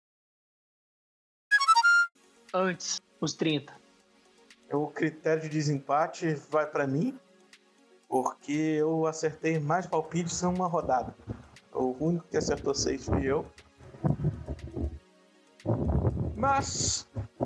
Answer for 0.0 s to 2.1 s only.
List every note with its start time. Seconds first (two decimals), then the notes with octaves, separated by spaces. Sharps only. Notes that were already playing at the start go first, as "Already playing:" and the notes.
1.52 G#6
1.59 C#6
1.67 E6
1.75 A#5
1.83 F6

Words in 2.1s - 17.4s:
antes os 30. O critério de desempate vai para mim, porque eu acertei mais palpites em uma rodada. O único que acertou seis fui eu. Mas,